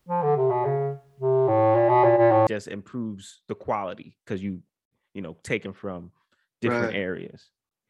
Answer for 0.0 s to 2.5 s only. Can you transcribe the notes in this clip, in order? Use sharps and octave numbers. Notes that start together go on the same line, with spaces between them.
F3
D3
C3
B2
C#3
C3
A2
A#2
B2
A#2
A#2
A2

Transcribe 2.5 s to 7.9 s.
just improves the quality because you, you know, taken from different Right. areas.